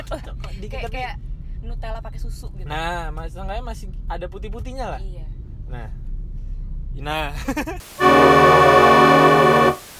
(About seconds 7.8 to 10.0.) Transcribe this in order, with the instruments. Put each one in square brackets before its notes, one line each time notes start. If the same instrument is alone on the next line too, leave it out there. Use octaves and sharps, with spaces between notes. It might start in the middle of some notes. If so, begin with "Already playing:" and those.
[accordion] D#2 C#3 F#4 D5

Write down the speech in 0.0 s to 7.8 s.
Coklat- coklat dikit, kayak, tapi- kayak Nutella pakai susu gitu. nah mas seenggaknya masih ada putih-putihnya lah Iya. nah nah